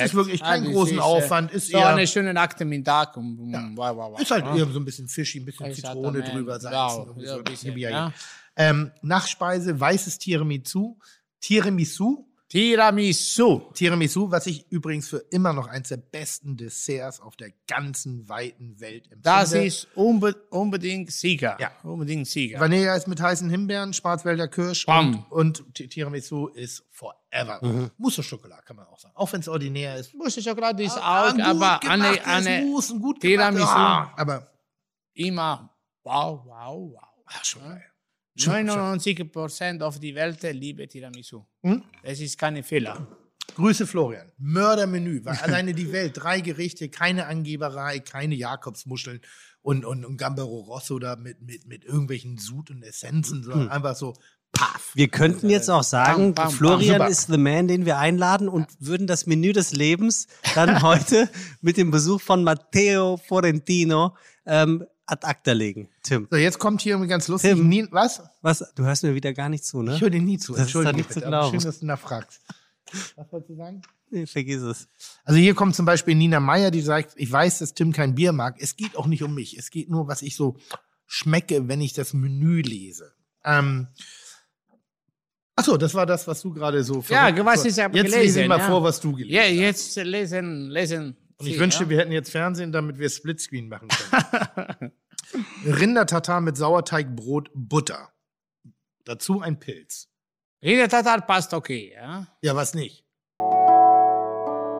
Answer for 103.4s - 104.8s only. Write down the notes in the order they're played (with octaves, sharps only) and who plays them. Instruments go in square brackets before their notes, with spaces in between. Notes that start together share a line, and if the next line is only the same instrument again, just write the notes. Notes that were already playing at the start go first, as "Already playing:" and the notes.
Already playing: [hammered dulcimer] A2 F#3 A3
F#4
E4
D4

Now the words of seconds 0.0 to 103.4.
ist wirklich keinen Ah, großen ist, Aufwand. Ist so eher, eine schöne Akte mit Tag. Und, und, wow, wow, wow. ist halt Ja. eher so ein bisschen Fischi, ein bisschen Zitrone Exatamente. drüber, Salz. Ja, so. ein bisschen, Ja, ja. ja. Ähm, Nachspeise, weißes Tiramisu. Tiramisu. Tiramisu. Tiramisu, was ich übrigens für immer noch eins der besten Desserts auf der ganzen weiten Welt empfinde. Das ist unbe unbedingt Sieger. Ja. Unbedingt Sieger. Vanille ist mit heißen Himbeeren, Schwarzwälder Kirsch Bam. und, und Ti- Tiramisu ist forever. Mousse au Chocolat kann man auch sagen. Auch wenn es ordinär ist. Mousse Schokolade ist Ah, auch, aber gut eine, gemachtes eine Mousse, ein gut Tiramisu. Ah, aber immer wow, wow, wow. ah, schon geil. Schon- 99% auf die Welt liebe Tiramisu. Hm? Es ist keine Fehler. Grüße Florian. Mördermenü. Alleine die Welt. Drei Gerichte, keine Angeberei, keine Jakobsmuscheln und, und, und Gambero Rosso da mit, mit, mit irgendwelchen Sud und Essenzen, sondern einfach so paff. Wir könnten jetzt auch sagen, Bam, bam, bam. Florian Super. ist the man, den wir einladen und würden das Menü des Lebens dann heute mit dem Besuch von Matteo Forentino ähm, ad acta legen. Tim, So, jetzt kommt hier ganz lustig. Tim. Nie, was? was? Du hörst mir wieder gar nicht zu, ne? Ich höre dir nie zu. Das ist doch Entschuldige nicht zu bitte, aber glauben. Schön, dass du nachfragst. Was wolltest du sagen? Nee, vergiss es. Also hier kommt zum Beispiel Nina Meyer, die sagt, ich weiß, dass Tim kein Bier mag. Es geht auch nicht um mich. Es geht nur, was ich so schmecke, wenn ich das Menü lese. Ähm, Achso, das war das, was du gerade so Ja, verrückt- was ich hab Jetzt lese ich gelesen, mal ja. vor, was du gelesen Ja, jetzt lesen, lesen. Und ich Sie, wünschte, ja? wir hätten jetzt Fernsehen, damit wir Splitscreen machen können. Rindertatar mit Sauerteig, Brot, Butter. Dazu ein Pilz. In der Tatar passt okay, ja. Ja, was nicht?